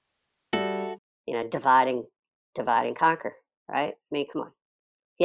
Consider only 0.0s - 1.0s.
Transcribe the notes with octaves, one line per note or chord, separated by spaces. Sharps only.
G3 F#4 A4 E5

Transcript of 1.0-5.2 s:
you know, dividing, divide and conquer, right? I mean, come on. If